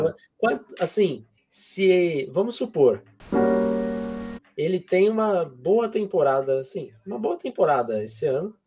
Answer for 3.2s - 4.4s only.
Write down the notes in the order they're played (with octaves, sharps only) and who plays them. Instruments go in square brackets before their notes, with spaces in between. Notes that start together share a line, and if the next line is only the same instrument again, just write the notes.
[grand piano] G3 A#3 C#4 F#4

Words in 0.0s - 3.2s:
lá. Quanto, assim, se vamos supor,